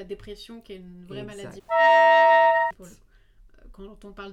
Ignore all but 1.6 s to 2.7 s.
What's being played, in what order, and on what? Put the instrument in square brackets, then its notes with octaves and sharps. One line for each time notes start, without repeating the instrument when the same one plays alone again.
[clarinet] E5 [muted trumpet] A#5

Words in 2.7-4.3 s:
pour le coup. Euh, Quand on parle